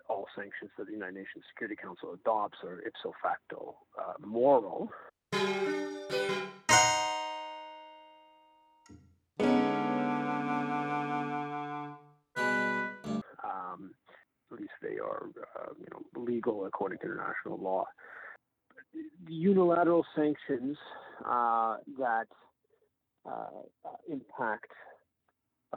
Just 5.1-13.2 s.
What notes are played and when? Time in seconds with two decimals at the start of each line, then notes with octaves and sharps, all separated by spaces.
5.32 F#3 G3 G#4
5.66 D4
6.10 G3 G4 B4
6.29 F#3
6.69 D#4 C5 F#5
9.40 D3 G#3 B3 C#4 D#4
12.37 B2 G3 G#3 B4
13.04 D2 G2